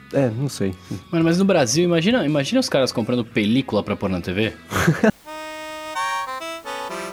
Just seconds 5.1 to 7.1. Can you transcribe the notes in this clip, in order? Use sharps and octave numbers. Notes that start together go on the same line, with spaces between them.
D#4
C#5 G5 A#5
C4
E4
B3 C#4 A4
F3 G3 E4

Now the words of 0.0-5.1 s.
é, não sei. Mano, mas no Brasil, imagina, imagina os caras comprando película pra pôr na TV.